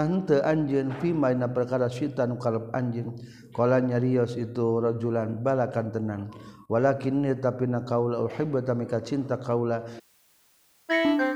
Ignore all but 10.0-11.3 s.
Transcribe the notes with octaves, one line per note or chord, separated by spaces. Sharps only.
E4 G#6 A#6 C#7
D4
C4 G6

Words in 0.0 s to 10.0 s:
henteu anjeun fima dina perkara syaitan kalap anjeun? Qala nyarios itu rajulan balakan tenang tenangwalakin tapi na kaula cinta kaula